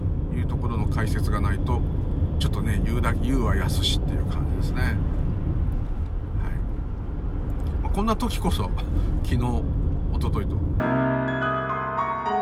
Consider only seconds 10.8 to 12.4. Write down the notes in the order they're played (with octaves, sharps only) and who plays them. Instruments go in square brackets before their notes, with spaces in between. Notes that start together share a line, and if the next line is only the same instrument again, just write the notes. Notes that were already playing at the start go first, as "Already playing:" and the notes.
Already playing: [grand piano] C2 C3 F3 A#3 D#4 F6 G#6
G#6
D#6 F#6
C6 D#6
A#5 C#6
G#3 F#5 A#5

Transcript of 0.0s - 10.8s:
というところの解説がないとちょっとね言うだ言うはやすしっていう感じですね。はい、まあ、こんな時こそ昨日一昨日と、